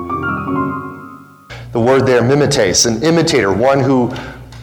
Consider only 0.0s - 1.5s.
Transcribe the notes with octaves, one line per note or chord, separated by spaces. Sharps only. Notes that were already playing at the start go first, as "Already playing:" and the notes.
Already playing: F2 C#6
C3 D#3 D6
F6
G2 E6
D#6
D3 F#3 A#3 C#4 C#6
C6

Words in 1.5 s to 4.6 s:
The word there, mimetes, an imitator, one who